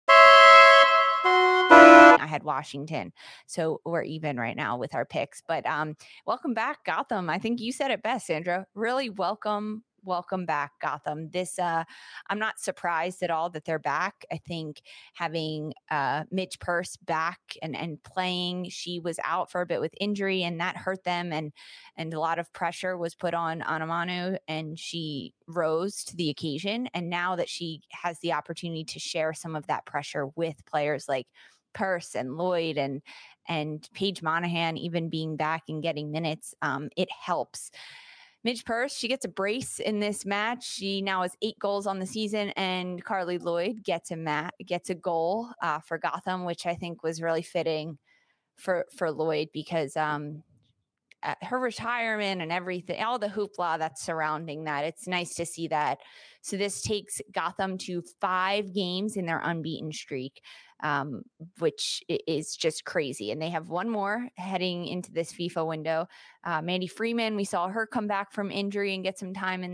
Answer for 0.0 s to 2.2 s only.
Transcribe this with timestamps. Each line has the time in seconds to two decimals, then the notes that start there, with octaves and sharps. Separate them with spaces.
0.09 C#5 E5 C6
1.25 F#4 C6
1.70 D4 E4 F4 B4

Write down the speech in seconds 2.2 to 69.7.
I had Washington. So we're even right now with our picks. But um, welcome back, Gotham. I think you said it best, Sandra. Really welcome welcome back gotham. This uh i'm not surprised at all that they're back. I think having uh Midge Purce back and and playing she was out for a bit with injury and that hurt them and and a lot of pressure was put on Onumonu and she rose to the occasion. And now that she has the opportunity to share some of that pressure with players like Purce and Lloyd and and Paige Monahan even being back and getting minutes, um, it helps. Midge Purce, she gets a brace in this match. She now has eight goals on the season, and Carli Lloyd gets a mat gets a goal uh, for Gotham, which I think was really fitting for for Lloyd because um, uh, her retirement and everything, all the hoopla that's surrounding that. It's nice to see that. So this takes Gotham to five games in their unbeaten streak, um, which is just crazy. And they have one more heading into this FIFA window. Uh, Mandy Freeman, we saw her come back from injury and get some time in